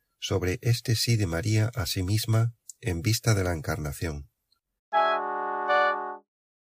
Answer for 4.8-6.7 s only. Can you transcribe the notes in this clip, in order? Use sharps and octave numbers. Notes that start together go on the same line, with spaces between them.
G#3 D4 F#4 E5 G#5
D5 F#5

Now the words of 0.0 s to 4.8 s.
sobre este sí de María a sí misma en vista de la encarnación.